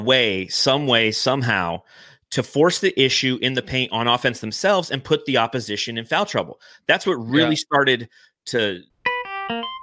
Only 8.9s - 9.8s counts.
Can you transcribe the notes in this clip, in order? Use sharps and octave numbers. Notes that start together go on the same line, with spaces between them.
B4
G4
A#3
C6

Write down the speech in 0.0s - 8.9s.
way, some way, somehow to force the issue in the paint on offense themselves and put the opposition in foul trouble. That's what really Yeah. started to